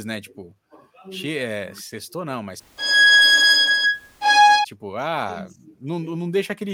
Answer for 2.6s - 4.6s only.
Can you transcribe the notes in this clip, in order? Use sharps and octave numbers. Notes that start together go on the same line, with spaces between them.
G#6
G#5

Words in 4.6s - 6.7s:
tipo, ah, não, não deixa aquele